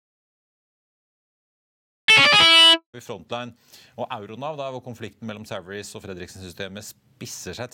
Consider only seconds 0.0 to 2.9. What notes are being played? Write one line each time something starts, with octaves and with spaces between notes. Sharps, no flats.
A4
C#4
D5
G#4
E4